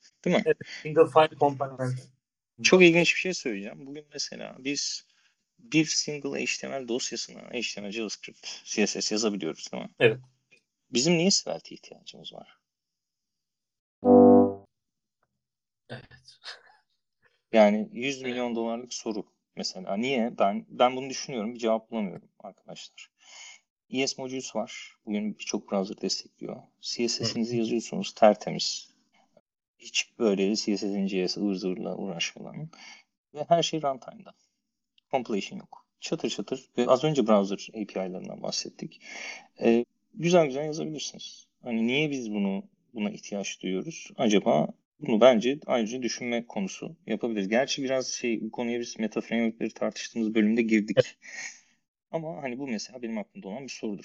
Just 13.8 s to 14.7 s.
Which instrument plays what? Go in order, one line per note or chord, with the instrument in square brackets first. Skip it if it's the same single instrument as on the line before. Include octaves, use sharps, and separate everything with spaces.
[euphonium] G2 [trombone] B3